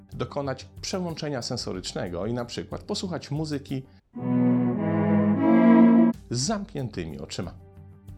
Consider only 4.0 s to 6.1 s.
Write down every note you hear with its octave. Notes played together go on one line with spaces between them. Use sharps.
E2 B2 F#3 B3
G#2 E3 G#3
F3 A#3 C#4 E4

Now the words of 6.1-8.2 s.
z zamkniętymi oczyma.